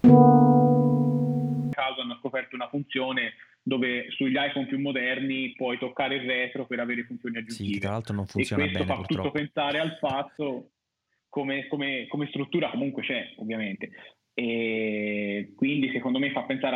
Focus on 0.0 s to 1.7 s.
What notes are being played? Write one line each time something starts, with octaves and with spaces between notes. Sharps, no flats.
D3 A#3 B3